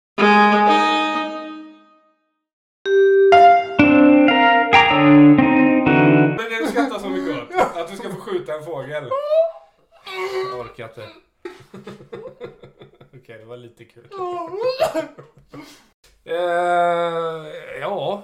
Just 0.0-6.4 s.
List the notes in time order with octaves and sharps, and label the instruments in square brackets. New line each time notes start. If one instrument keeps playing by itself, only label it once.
[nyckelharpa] G#3
D#4
[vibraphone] G4
[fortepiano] F5
[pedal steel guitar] C4 D4
A#4 F5
G#4 G5 A#5 D6
D3 D4 C#5 D#6 E6
C4 D#4
D3 E3 D#4 F#4